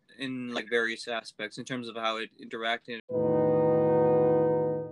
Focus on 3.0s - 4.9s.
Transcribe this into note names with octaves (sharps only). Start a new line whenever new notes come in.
E2 A2 D#3 D#4 F#4 B4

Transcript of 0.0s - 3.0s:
in like various aspects in terms of how it interacted